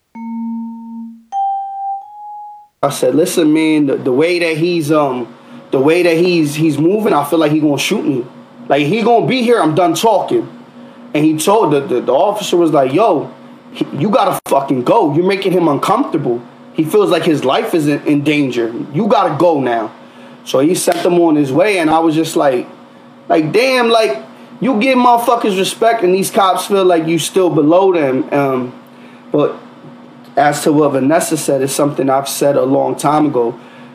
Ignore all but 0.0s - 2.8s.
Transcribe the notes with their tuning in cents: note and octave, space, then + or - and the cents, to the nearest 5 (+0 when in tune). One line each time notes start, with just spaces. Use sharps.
A#3 -30
G5 +5
G#5 +5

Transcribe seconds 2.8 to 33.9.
I said, "Listen, man, the, the way that he's um, the way that he's he's moving, I feel like he gonna shoot me. Like he gonna be here. I'm done talking." And he told the the, the officer was like, "Yo, he, you gotta fucking go. You're making him uncomfortable. He feels like his life is in, in danger. You gotta go now." So he sent them on his way, and I was just like, like damn, like you give motherfuckers respect, and these cops feel like you still below them. Um, but as to what Vanessa said, is something I've said a long time ago.